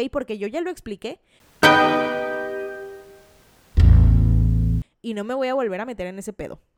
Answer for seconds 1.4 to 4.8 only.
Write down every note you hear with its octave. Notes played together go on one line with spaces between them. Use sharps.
B3 D#4 G4 B4 D#5 G5 D#6
A1 E2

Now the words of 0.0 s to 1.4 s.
Porque yo ya lo expliqué